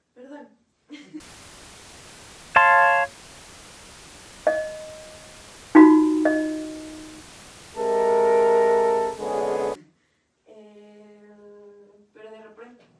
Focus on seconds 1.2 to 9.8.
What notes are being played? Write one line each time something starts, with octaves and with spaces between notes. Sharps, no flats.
C#5 F5 A5 C6
D#5
D#4 F4 F#4 B5
D#5
C3 G#3 A4 A#4
A#1 D3 G#3 B3 C#4 G#4